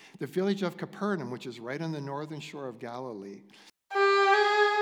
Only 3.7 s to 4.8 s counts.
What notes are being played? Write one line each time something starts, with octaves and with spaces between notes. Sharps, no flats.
G4
G#4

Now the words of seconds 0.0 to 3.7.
The village of Capernaum, which is right on the northern shore of Galilee,